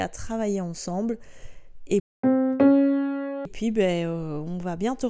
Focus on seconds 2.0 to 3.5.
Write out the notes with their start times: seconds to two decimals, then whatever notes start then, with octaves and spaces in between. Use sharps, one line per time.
2.23 C4
2.60 C#4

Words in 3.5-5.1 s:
puis, ben, euh, on va bientôt